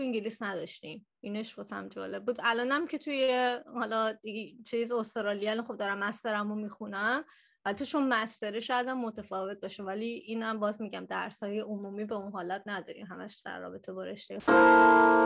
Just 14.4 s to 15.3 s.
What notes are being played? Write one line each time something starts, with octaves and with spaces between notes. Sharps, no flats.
A#3 E4 A4 C5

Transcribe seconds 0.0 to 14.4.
انگلیس نداشتیم. اینش واسم جالب بود. الانم که توی حالا چیز استرالیا خب دارم مسترمو می‌خونم البته چون مستره شاید هم متفاوت باشه ولی اینم باز میگم درسای عمومی به اون حالت نداریم. همش در رابطه با رشته